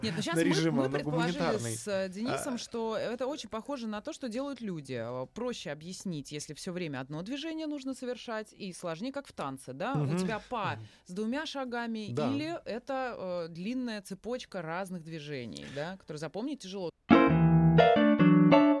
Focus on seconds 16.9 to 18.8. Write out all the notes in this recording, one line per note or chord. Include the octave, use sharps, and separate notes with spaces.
A#3 C#4 E4 A#4 C5
D#2 E3
A#4 B4 D5 E5 F5
A3 D4 D5
E3 F#3 D4
D4 C#5 E5 A5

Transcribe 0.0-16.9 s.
Нет, ну сейчас на мы, режим мы на гуманитарный. с э, Денисом, А. что это очень похоже на то, что делают люди. Э, Проще объяснить, если все время одно движение нужно совершать, и сложнее, как в танце, да? У тебя па с двумя шагами, Да. или это э, длинная цепочка разных движений, да, которые запомнить тяжело,